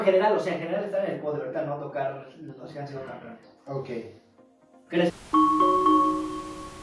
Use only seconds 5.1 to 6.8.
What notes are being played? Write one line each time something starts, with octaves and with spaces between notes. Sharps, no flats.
D#4 C#6
F#4 C#5 C#6
D#4 C#6